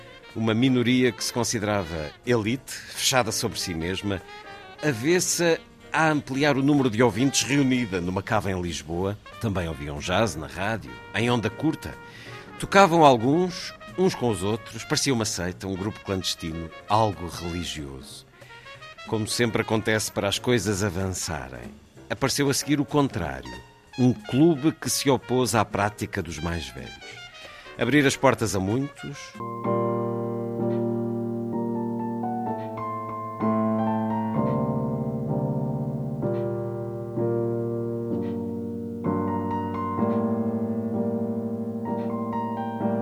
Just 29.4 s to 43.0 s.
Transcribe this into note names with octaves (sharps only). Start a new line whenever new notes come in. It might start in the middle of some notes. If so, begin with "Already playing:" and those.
Already playing: A#2 G3 A#3 A#5 C6
A#2 G3 A#3 C6
A#2 G3 A#3
A#2 G3 A#3 A#5
A5
A5
F#5
A2 A3 A5
C6
C6
A2 A3 C6
G5
A5
A#5
D2 C3 G3 A#3 C6
D2 C3 G3 A#3
A#2 G3 A#3
A#2 G3 A#3
G2 F#3 A#3
G2 F#3 A#3 C6
A#5
A#5
C6
A2 G3 A#3
A2 G3 A#3
A2 G3 A#3 A#5
C6
A#5
G5
A2 G3 A#3